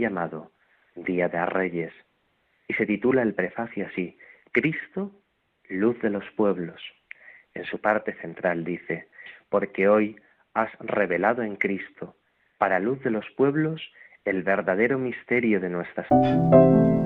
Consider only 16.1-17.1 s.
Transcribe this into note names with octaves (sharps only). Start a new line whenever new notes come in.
C3 D5 F#5
E3
C3 C5 E5
A3